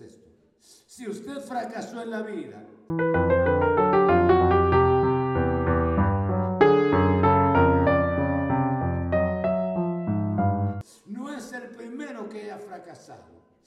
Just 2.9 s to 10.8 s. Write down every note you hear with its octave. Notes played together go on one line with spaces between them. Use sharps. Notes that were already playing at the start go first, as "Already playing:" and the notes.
Already playing: E3
B4
F2 B4
C5
D3 B4
A#4
F#3 A4
G4
F2 F4
F#4
F2
G4
C3 G4
C3
E2
E2
G2
F#3
D3 G#4
F#2
C#3 A4
F2 A#4
F2 D5
C#3
C3
F2
F#3 D#5
F#3 E5
F3
G#2
G2 F5